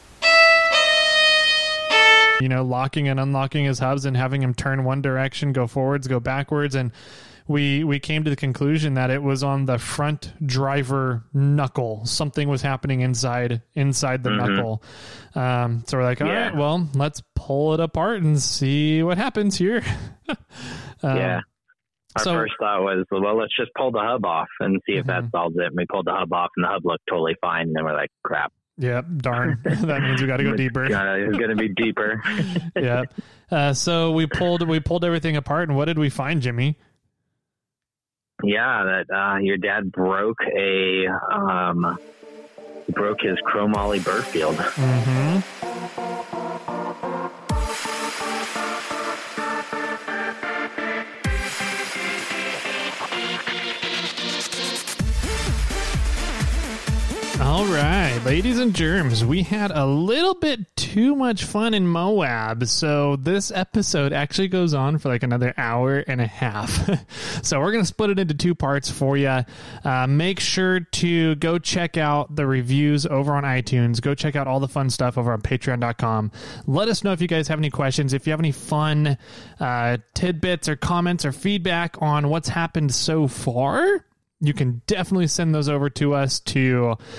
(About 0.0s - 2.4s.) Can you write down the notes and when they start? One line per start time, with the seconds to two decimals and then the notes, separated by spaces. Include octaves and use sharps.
0.22 E5
0.72 D#5
1.89 A4